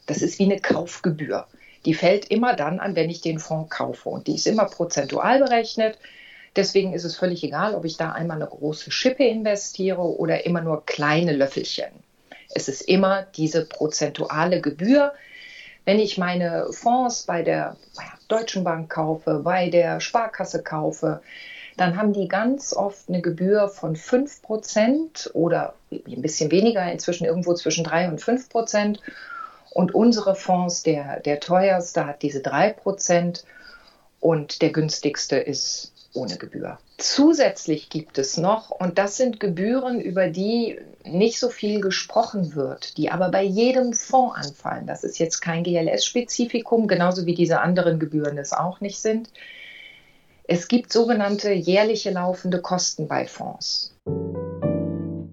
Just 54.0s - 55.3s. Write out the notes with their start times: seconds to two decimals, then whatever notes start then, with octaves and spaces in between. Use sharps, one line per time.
54.06 F#2 E3 G3 A4
54.35 B4
54.62 F#2 E3 A3 D4 D5